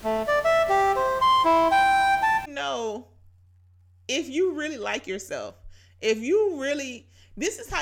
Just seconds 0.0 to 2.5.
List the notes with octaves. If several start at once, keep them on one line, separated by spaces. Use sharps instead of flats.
A3
D5
E5
G4
C5
C6
E4
G5
A5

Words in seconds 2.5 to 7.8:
know if you really like yourself. If you really this is how